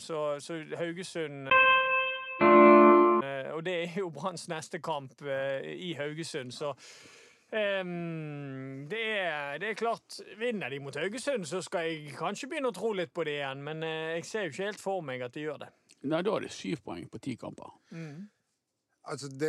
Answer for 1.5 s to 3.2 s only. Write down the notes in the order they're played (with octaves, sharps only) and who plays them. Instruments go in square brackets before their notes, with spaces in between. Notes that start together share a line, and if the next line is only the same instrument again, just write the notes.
[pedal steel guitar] C5
[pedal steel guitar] A3 D4 [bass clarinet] F4